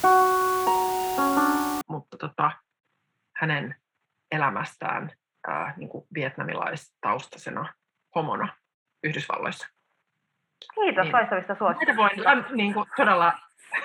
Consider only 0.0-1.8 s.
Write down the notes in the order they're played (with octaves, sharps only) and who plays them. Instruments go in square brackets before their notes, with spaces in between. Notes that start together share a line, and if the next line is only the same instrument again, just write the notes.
[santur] F#4
A#5
C#4
D4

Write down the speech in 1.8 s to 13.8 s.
mutta tota, hänen elämästään ää, äh, niin kuin vietnamilaistaustaisena homona Yhdysvalloissa. Kiitos niin, loistavista suosituksista. voin läm, niin kuin, todella